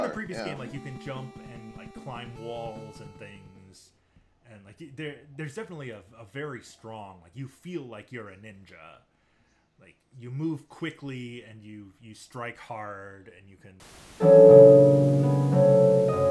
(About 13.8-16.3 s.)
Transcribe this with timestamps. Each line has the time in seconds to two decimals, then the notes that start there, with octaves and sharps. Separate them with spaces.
14.20 D#3 E3 F#3 C#4 D4 A4
14.48 A#2 C#3 D4
15.19 G#3 B3
15.52 C3 F#3 A3
16.08 F#2 D#5